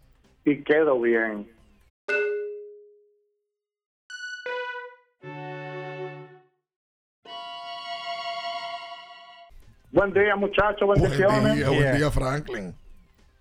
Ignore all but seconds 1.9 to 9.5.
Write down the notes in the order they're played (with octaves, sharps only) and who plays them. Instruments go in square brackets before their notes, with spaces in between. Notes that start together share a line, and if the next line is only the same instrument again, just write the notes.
[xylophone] G#4 D5 F#6 C7 E7
[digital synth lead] F#6
B4
[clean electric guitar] D3 [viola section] F#4 [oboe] A4 [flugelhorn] C#5
[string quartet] F5 B5 C#6 F6